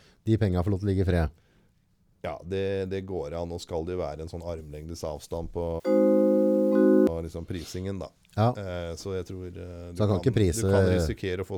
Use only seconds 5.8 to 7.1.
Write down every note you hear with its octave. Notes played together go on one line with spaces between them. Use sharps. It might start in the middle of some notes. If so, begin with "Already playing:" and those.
G#3 C4 D#4 F#4 C5
G#3 C4 D#4 F#4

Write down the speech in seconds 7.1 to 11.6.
liksom, prisingen, da. Ja, Eh, så jeg tror eh, du, kan ikke prise- du kan risikere å få